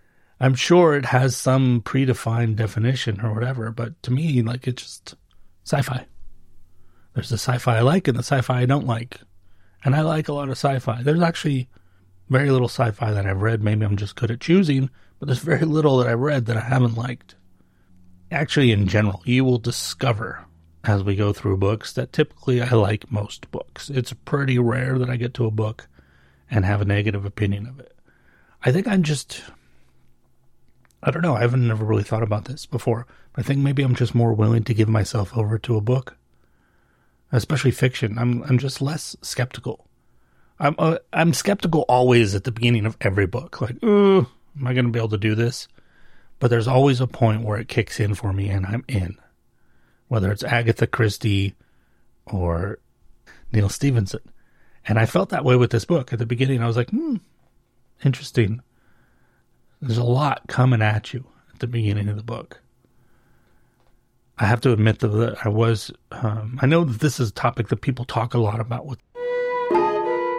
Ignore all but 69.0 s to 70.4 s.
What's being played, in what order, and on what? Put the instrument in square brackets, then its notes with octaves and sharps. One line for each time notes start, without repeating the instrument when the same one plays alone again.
[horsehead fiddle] B4
[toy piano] F4 A5 [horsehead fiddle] G#4 D#5
[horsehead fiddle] A#4 B4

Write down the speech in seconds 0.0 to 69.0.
I'm sure it has some predefined definition or whatever, but to me, like, it's just sci fi. There's the sci fi I like and the sci fi I don't like. And I like a lot of sci fi. There's actually very little sci fi that I've read. Maybe I'm just good at choosing, but there's very little that I've read that I haven't liked. Actually, in general, you will discover as we go through books that typically I like most books. It's pretty rare that I get to a book and have a negative opinion of it. I think I'm just. I don't know. I haven't never really thought about this before. I think maybe I'm just more willing to give myself over to a book, especially fiction. I'm I'm just less skeptical. I'm uh, I'm skeptical always at the beginning of every book. Like, am I going to be able to do this? But there's always a point where it kicks in for me, and I'm in. Whether it's Agatha Christie or Neal Stephenson, and I felt that way with this book at the beginning. I was like, hmm, interesting. There's a lot coming at you at the beginning of the book. I have to admit that I was. Um, I know that this is a topic that people talk a lot about with